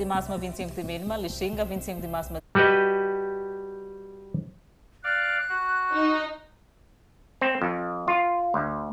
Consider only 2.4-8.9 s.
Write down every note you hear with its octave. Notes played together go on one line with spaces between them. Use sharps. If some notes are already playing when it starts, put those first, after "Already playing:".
G3 F#4 G4 B4 D#5
D5 F5 F#6
F#4
D#4
C4
F2
F4
D2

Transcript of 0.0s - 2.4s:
máxima, 25 de mínima. Lixinga, 25 de máxima,